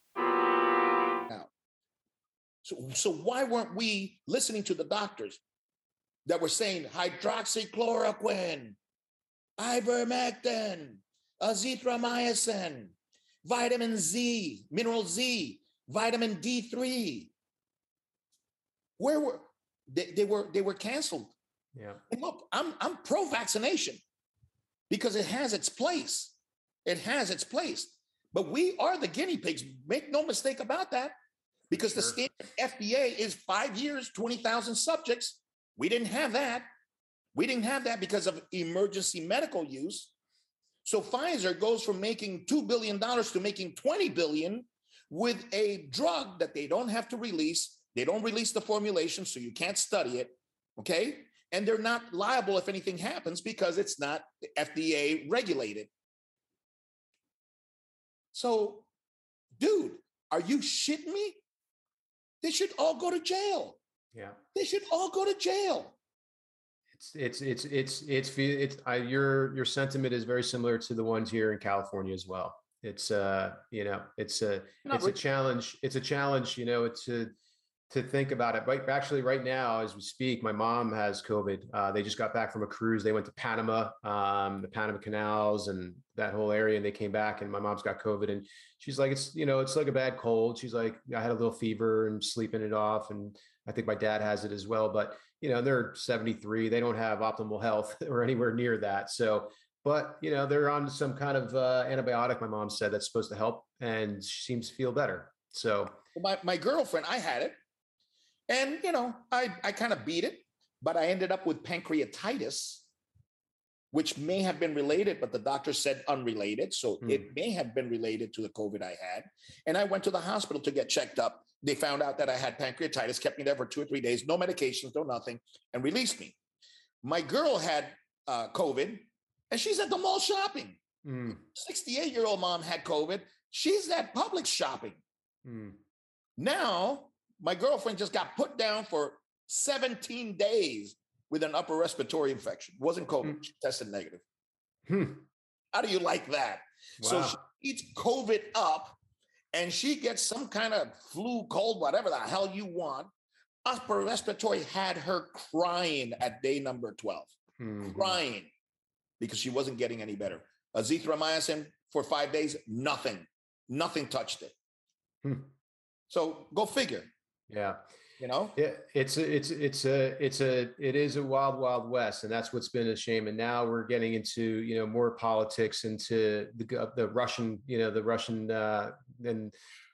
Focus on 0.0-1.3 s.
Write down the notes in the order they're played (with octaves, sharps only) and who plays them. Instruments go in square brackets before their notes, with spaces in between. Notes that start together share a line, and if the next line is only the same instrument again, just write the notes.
[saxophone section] A#2 F#3 B3 E4 F4 G4